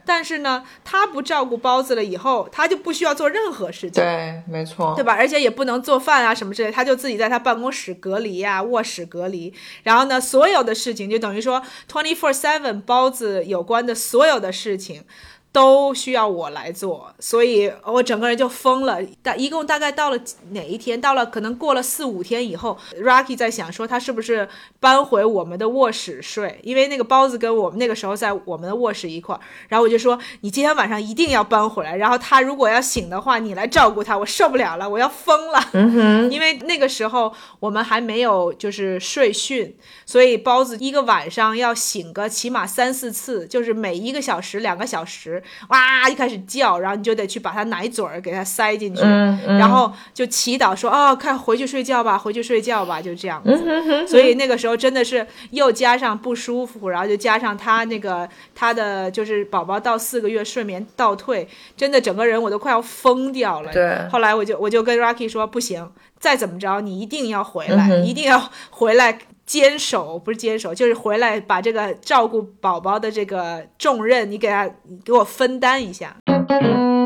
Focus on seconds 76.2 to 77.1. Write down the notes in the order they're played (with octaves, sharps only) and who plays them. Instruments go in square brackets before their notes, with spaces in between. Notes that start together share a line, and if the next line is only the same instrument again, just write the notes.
[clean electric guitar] F2 C#4
C#4
C#3 G#3 A#3
B3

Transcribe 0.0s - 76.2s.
但是呢，他不照顾包子了以后，他就不需要做任何事情。对，没错，对吧？而且也不能做饭啊什么之类，他就自己在他办公室隔离呀、卧室隔离。然后呢，所有的事情就等于说 twenty four seven 包子有关的所有的事情。都需要我来做，所以我整个人就疯了。大一共大概到了哪一天？到了可能过了四五天以后，Rocky 在想说他是不是 搬回我们的卧室睡，因为那个包子跟我们那个时候在我们的卧室一块儿。然后我就说你今天晚上一定要搬回来，然后他如果要醒的话，你来照顾他，我受不了了， 我要疯了。嗯哼，因为那个时候我们还没有就是睡训，所以包子一个晚上要醒个起码三四次，就是每一个小时两个小时，哇一开始叫，然后你就得去把他奶嘴儿给他塞进去，嗯嗯然后就祈祷说哦，快回去睡觉吧，回去睡觉吧，就这样子。嗯所以那个时候真的是又加上不舒服，然后就加上他那个他的就是宝宝到四个月睡眠倒退，真的整个人我都快要疯掉了。对后来我就我就跟 Rocky 说，不行，再怎么着你一定要回来，嗯一定要回来。坚守不是坚守，就是回来把这个照顾宝宝的这个重任，你给他，你给我分担一下。